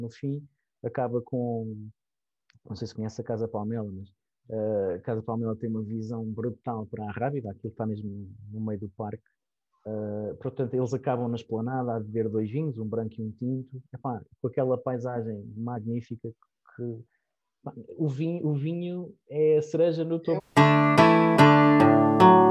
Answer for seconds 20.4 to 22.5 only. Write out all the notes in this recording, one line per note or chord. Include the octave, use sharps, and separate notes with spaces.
D3 A3 D4
E3 A3 E4
D3 A3 D4
A2
F#3